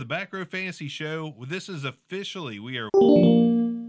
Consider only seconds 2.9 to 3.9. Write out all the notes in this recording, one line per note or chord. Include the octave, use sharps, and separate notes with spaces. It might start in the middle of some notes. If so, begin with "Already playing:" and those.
G4
A#3
D4
F3
A#3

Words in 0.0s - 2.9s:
Back Row Fantasy Show, this is officially, we are